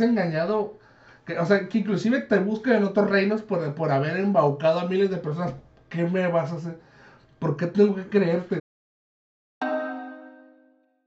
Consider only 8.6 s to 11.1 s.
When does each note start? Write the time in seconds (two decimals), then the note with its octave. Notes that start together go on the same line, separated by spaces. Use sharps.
9.61 C4 D#4 F#5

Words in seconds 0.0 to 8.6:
engañado o sea, que inclusive te buscan en otros reinos por, por haber embaucado a miles de personas. ¿Qué me vas a hacer? ¿Por qué tengo que creerte?